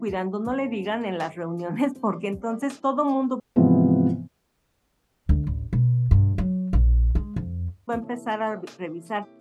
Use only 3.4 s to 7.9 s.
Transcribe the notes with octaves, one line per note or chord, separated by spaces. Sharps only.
G#2 C3 E3 F3 B3
D2
A1
B2
G2
F#3
A#1
G#3
F2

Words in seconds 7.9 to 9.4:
va a empezar a revisar